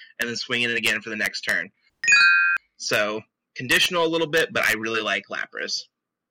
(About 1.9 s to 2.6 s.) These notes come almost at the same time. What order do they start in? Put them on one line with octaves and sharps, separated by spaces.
A#6 D#7 G#6 F6 G6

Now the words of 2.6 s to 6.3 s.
So conditional a little bit, but I really like Lapras.